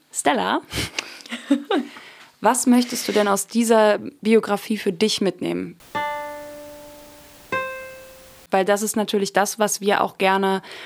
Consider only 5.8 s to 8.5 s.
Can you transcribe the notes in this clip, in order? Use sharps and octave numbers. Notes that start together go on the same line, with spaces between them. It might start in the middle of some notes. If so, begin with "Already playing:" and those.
D4
C5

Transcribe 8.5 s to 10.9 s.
Weil das ist natürlich das, was wir auch gerne